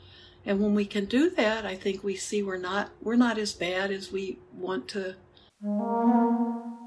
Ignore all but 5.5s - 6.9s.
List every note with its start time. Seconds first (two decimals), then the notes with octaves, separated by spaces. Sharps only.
5.60 G#3
5.79 A#3
6.06 B3
6.15 A#3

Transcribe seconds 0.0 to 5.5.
And when we can do that, I think we see we're not we're not as bad as we want to